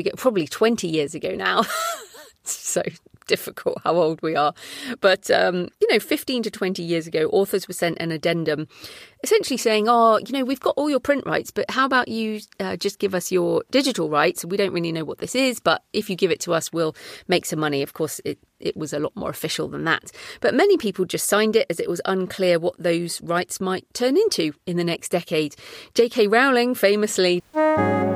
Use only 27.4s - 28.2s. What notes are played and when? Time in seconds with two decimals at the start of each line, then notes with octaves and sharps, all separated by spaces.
27.56 D#4
27.76 G#2 F#3 C#4 G#4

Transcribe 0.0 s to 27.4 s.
ago, probably twenty years ago now. so difficult how old we are. But, um, you know, 15 to 20 years ago, authors were sent an addendum essentially saying, oh, you know, we've got all your print rights, but how about you uh, just give us your digital rights? We don't really know what this is, but if you give it to us, we'll make some money. Of course, it, it was a lot more official than that. But many people just signed it as it was unclear what those rights might turn into in the next decade. J.K. Rowling famously